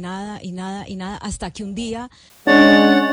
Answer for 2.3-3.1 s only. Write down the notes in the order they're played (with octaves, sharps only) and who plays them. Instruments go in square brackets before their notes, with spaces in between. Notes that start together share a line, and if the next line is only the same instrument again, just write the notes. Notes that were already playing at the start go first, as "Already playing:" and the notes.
[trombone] G#3 [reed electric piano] C#4 D4 [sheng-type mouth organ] C#5 F#5 [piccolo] A6